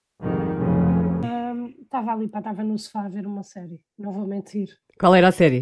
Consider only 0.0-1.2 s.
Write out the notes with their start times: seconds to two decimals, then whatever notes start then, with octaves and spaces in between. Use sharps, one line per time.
0.22 C2 F2 G#2 D#3
0.55 F1 B1 F2 C#3 C#4